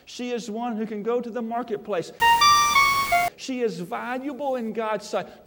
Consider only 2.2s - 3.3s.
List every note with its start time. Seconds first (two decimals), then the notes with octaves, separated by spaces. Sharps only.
2.22 A#5
2.41 D6
2.75 C#6
3.12 F5